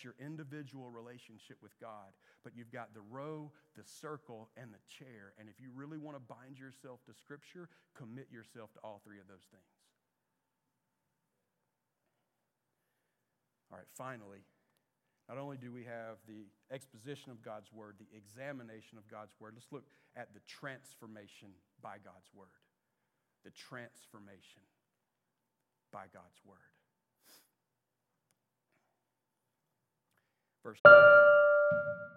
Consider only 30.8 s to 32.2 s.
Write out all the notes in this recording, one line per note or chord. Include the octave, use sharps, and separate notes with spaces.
D5 F6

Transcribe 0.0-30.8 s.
your individual relationship with God. But you've got the row, the circle, and the chair. And if you really want to bind yourself to Scripture, commit yourself to all three of those things. All right, finally, not only do we have the exposition of God's Word, the examination of God's Word, let's look at the transformation by God's Word. The transformation by God's Word. Verse